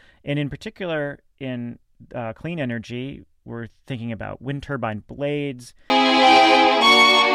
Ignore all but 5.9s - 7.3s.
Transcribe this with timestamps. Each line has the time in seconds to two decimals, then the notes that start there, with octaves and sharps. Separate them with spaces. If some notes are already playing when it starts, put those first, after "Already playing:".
Already playing: C4 E4 G#4
6.21 G5
6.82 A#3 D4 F#4 C#6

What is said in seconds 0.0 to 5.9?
And in particular, in uh, clean energy, we're thinking about wind turbine blades,